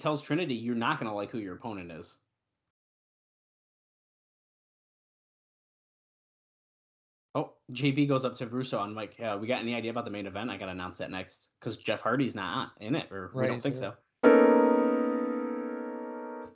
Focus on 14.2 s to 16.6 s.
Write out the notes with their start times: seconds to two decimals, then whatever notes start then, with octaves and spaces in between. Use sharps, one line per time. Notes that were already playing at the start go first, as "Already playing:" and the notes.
14.23 A#3 B3 C#4 D#4 A4 A#4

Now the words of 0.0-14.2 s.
tells Trinity, "You're not gonna like who your opponent is." Oh, JB goes up to Russo on Mike. Uh, we got any idea about the main event? I gotta announce that next because Jeff Hardy's not in it, or we don't think so-.